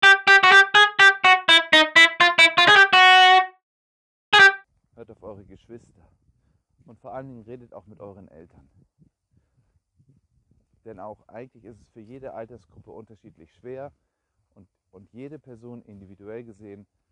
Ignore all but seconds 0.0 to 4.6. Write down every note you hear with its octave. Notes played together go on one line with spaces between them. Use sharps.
G4
G4
F#4
G4
G#4
G4
F#4
E4
D#4
E4
F4
E4
F4
G#4
G4
F#4
G#4
G4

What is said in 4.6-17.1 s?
hört auf eure Geschwister und vor allen Dingen redet auch mit euren Eltern. Denn auch eigentlich ist es für jede Altersgruppe unterschiedlich schwer und, und jede Person individuell gesehen